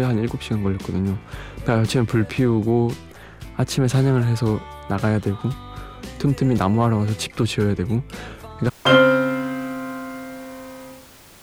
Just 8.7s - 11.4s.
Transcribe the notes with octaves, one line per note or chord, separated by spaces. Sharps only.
C#3 C4 C5 F6 G7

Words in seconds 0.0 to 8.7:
한 7시간 걸렸거든요. 그러니까 아침에 불 피우고 아침에 사냥을 해서 나가야 되고 틈틈이 나무하러 가서 집도 지어야 되고 그러니까